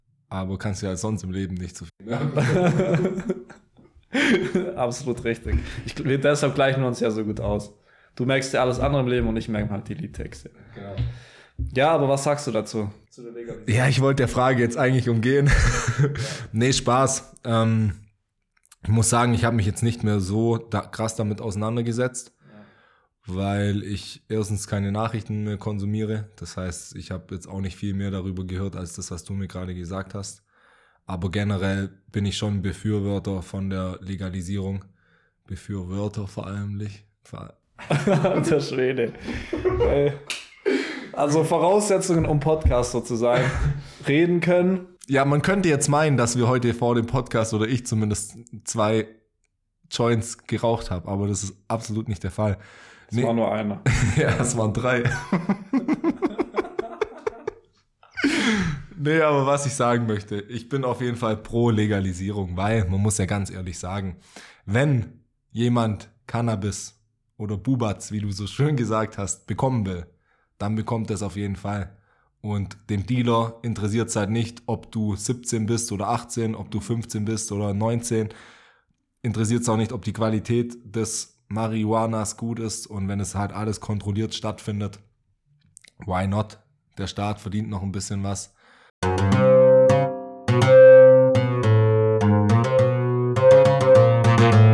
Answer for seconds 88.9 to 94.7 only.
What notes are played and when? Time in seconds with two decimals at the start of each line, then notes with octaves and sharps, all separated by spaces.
89.03 F#2
89.18 G2
89.32 C3
89.89 C#3
90.48 B2
90.62 C3
91.35 B2
91.63 A2
92.21 G#2
92.49 A#2
92.64 C3
92.79 B2
93.36 C3
93.51 C#3
93.65 C#3
93.81 C3
93.95 A#2
94.24 A#2
94.38 A#2
94.52 A2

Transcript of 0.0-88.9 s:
aber kannst dir halt sonst im Leben nicht so viel merken. Absolut richtig. Ich, wir, deshalb gleichen wir uns ja so gut aus. Du merkst dir alles andere im Leben und ich merke halt die Liedtexte. Genau. Ja, aber was sagst du dazu? Ja, ich wollte der Frage jetzt eigentlich umgehen. nee, Spaß. Ähm, ich muss sagen, ich habe mich jetzt nicht mehr so da, krass damit auseinandergesetzt, ja. weil ich erstens keine Nachrichten mehr konsumiere. Das heißt, ich habe jetzt auch nicht viel mehr darüber gehört, als das, was du mir gerade gesagt hast. Aber generell bin ich schon Befürworter von der Legalisierung. Befürworter vor allem nicht. der Schwede. Also Voraussetzungen, um Podcaster zu sein. Reden können. Ja, man könnte jetzt meinen, dass wir heute vor dem Podcast oder ich zumindest zwei Joints geraucht habe, aber das ist absolut nicht der Fall. Es nee. war nur einer. ja, es waren drei. nee, aber was ich sagen möchte, ich bin auf jeden Fall pro Legalisierung, weil man muss ja ganz ehrlich sagen, wenn jemand Cannabis oder Bubats, wie du so schön gesagt hast, bekommen will, dann bekommt er es auf jeden Fall. Und dem Dealer interessiert es halt nicht, ob du 17 bist oder 18, ob du 15 bist oder 19. Interessiert es auch nicht, ob die Qualität des Marihuanas gut ist und wenn es halt alles kontrolliert stattfindet, why not? Der Staat verdient noch ein bisschen was,